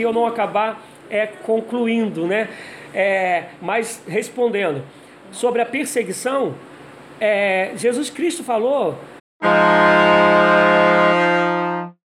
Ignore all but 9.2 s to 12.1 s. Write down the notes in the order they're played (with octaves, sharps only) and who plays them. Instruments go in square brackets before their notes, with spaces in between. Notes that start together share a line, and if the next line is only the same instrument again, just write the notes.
[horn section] F3 D#4 [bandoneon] G#3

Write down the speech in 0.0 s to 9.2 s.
e eu não acabar é, concluindo, né? É, mas respondendo sobre a perseguição, é, Jesus Cristo falou: